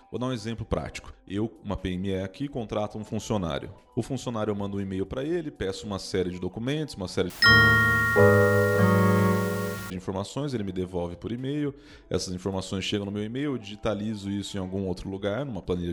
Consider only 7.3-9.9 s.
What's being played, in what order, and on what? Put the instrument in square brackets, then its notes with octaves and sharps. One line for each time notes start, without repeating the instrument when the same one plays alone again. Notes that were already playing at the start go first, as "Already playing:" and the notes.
[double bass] D#2 A2 [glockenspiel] C#6 F6 A#6
[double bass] G#2 [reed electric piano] G#4 B4 D5
[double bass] G#2 F#3